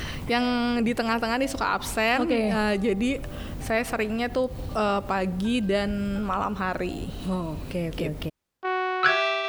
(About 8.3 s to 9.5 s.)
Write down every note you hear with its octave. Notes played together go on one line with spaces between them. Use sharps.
F#4
G4 E5 E6 F#6 G#6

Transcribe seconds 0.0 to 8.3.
Yang di tengah-tengah nih suka absen Oke. Eh, jadi saya seringnya tuh eh, pagi dan malam hari Oh, Oke oke oke.